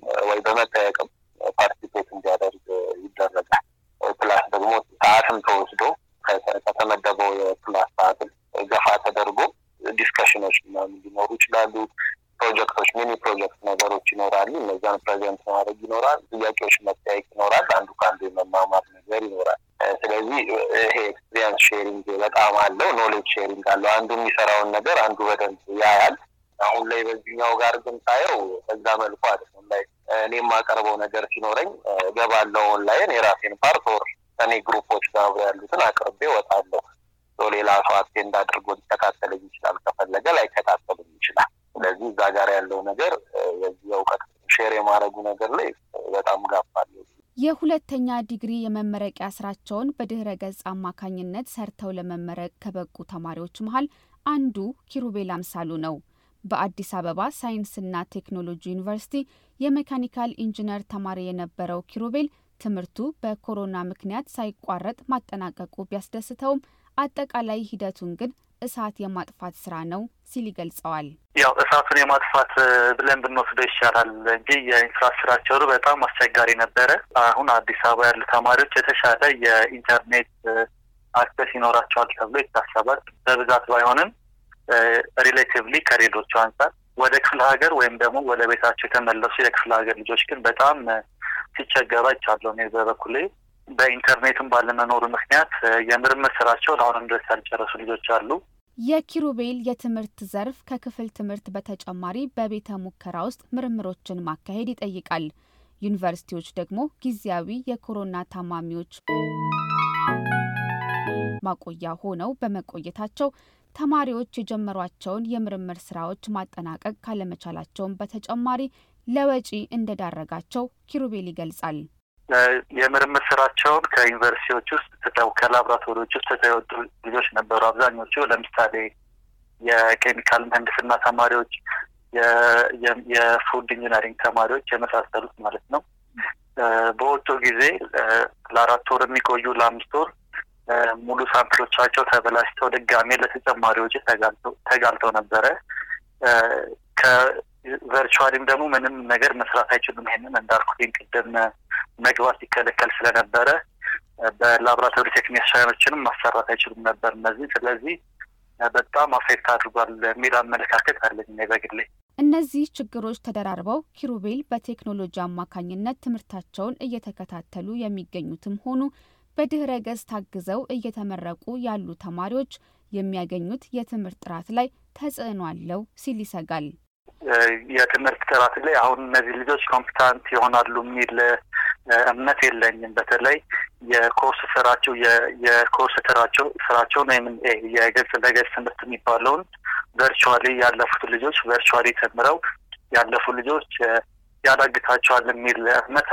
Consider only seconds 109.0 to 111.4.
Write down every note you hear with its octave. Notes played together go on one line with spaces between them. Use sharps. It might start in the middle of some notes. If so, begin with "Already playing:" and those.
D#3 A3 B5
D#6
E6
E6
C#6
D#6
B5
B2 F#3 A3 G#5
G#5
F#5
G#5
A5
B5
G#5
A5
A2 G#3 B3 G#5